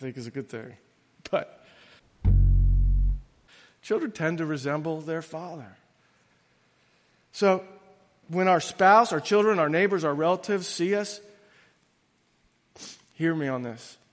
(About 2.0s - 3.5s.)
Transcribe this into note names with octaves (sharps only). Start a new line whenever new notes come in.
F#1 A3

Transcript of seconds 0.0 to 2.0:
think is a good thing. But